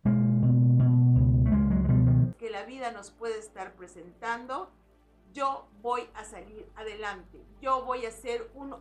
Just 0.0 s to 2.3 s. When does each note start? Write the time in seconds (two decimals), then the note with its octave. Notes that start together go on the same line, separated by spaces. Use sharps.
0.05 B2 G#3 A#3
0.42 B2
0.79 B2
1.15 C#2
1.46 A3
1.52 C#2 G#3 A#3
1.70 F#3 G#3
1.84 G#3
1.88 B2 F3 G3
2.07 D#3 F3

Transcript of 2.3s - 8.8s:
que la vida nos puede estar presentando yo voy a salir adelante. Yo voy a ser un